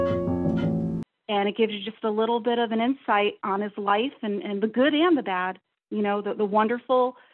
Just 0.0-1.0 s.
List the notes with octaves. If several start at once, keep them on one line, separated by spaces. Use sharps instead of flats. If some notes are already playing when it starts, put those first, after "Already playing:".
Already playing: F2 C#5
F2
F2
A1
A1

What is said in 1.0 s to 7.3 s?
and it gives you just a little bit of an insight on his life and, and the good and the bad. You know, the, the wonderful